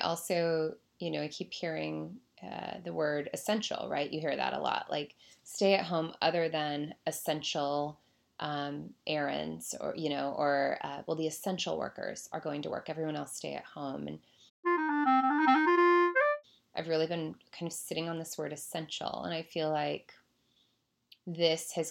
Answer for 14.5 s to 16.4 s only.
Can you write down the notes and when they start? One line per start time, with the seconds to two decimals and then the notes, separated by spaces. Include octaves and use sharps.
14.66 F4
14.78 D#4
14.89 D4
15.06 C4
15.22 C4
15.30 D4
15.39 D#4
15.47 C4
15.55 D#4
15.67 F4
15.77 F4
16.15 C5
16.21 D5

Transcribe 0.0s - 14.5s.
also, you know, I keep hearing uh, the word essential, right? You hear that a lot, like stay at home other than essential um, errands or you know or uh, well the essential workers are going to work. Everyone else stay at home. And